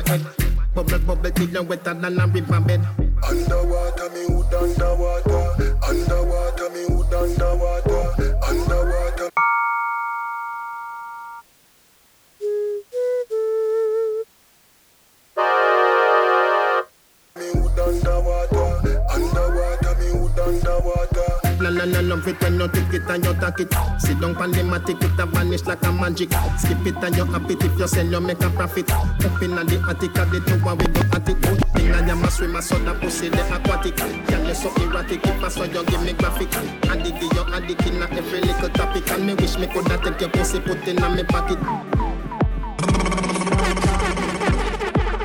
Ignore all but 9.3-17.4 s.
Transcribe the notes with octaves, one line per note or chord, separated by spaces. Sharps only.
A#5 D6 F6 C#7
G#4
B4
A4
F#4 G#4 A#4 C5 D5 D#5